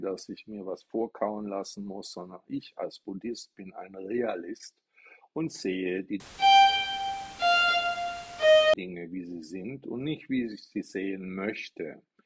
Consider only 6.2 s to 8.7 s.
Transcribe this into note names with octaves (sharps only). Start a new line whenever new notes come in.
G5
F5
D#5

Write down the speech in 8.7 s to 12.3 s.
Dinge, wie sie sind und nicht, wie ich sie sehen möchte.